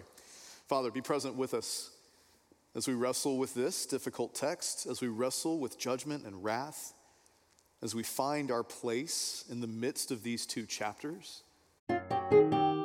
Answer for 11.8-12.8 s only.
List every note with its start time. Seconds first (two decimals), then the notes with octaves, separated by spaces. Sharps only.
11.89 F#2 F4
12.10 F#3 G4
12.31 D#3 G#4
12.52 F#2 G4